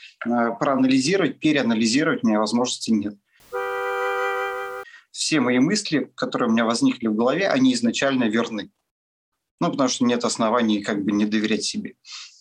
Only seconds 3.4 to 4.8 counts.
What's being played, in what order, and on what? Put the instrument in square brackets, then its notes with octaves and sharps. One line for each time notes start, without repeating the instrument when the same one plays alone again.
[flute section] G4 B4 D#6 F6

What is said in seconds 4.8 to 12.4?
Все мои мысли, которые у меня возникли в голове, они изначально верны. Ну, потому что нет оснований как бы не доверять себе.